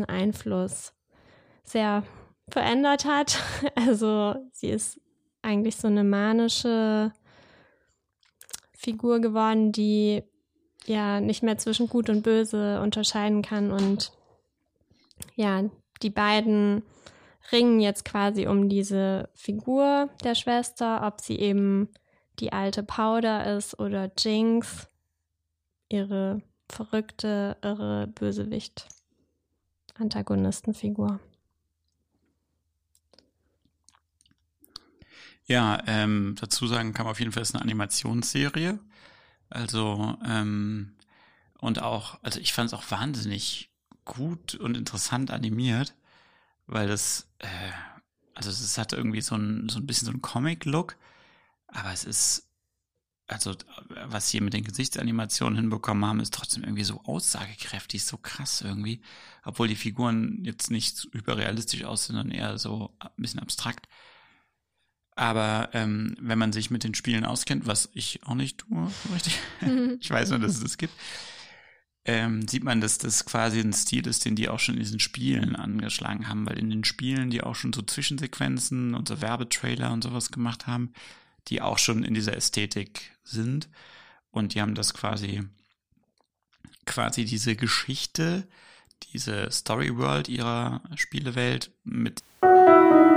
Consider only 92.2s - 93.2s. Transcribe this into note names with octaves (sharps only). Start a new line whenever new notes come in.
F#4
E4
D#4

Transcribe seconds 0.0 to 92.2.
Einfluss sehr verändert hat. Also sie ist eigentlich so eine manische Figur geworden, die ja nicht mehr zwischen Gut und Böse unterscheiden kann. Und ja, die beiden ringen jetzt quasi um diese Figur der Schwester, ob sie eben die alte Powder ist oder Jinx, ihre verrückte, irre Bösewicht, Antagonistenfigur. Ja, ähm, dazu sagen kann man auf jeden Fall, es ist eine Animationsserie. Also ähm, und auch, also ich fand es auch wahnsinnig gut und interessant animiert, weil das, äh, also es hat irgendwie so ein, so ein bisschen so ein Comic-Look, aber es ist, also was sie mit den Gesichtsanimationen hinbekommen haben, ist trotzdem irgendwie so aussagekräftig, so krass irgendwie, obwohl die Figuren jetzt nicht hyperrealistisch aussehen, sondern eher so ein bisschen abstrakt. Aber ähm, wenn man sich mit den Spielen auskennt, was ich auch nicht tue, richtig, ich weiß nur, dass es das gibt, ähm, sieht man, dass das quasi ein Stil ist, den die auch schon in diesen Spielen angeschlagen haben, weil in den Spielen, die auch schon so Zwischensequenzen und so Werbetrailer und sowas gemacht haben, die auch schon in dieser Ästhetik sind. Und die haben das quasi, quasi diese Geschichte, diese Story World ihrer Spielewelt mit